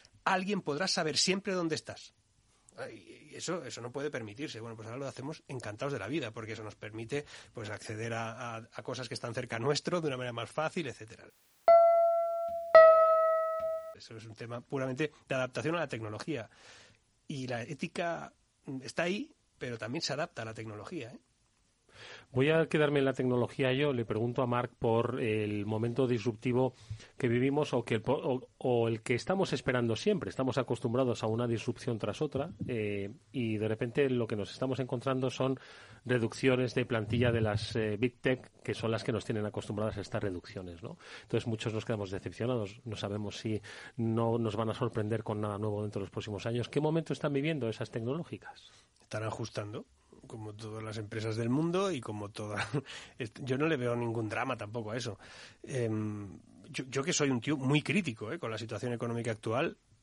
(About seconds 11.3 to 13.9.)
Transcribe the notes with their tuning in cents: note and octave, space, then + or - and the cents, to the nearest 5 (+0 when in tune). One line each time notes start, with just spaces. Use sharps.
E5 +40
E5 -35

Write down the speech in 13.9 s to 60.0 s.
Eso es un tema puramente de adaptación a la tecnología. Y la ética está ahí, pero también se adapta a la tecnología. ¿eh? Voy a quedarme en la tecnología yo. Le pregunto a Marc por el momento disruptivo que vivimos o, que, o, el que estamos esperando siempre. Estamos acostumbrados a una disrupción tras otra eh, y de repente lo que nos estamos encontrando son reducciones de plantilla de las eh, Big Tech que son las que nos tienen acostumbradas a estas reducciones. ¿no? Entonces muchos nos quedamos decepcionados. No sabemos si no nos van a sorprender con nada nuevo dentro de los próximos años. ¿Qué momento están viviendo esas tecnológicas? Están ajustando como todas las empresas del mundo y como toda. yo no le veo ningún drama tampoco a eso. Em, yo, que soy un tío muy crítico eh, con la situación económica actual,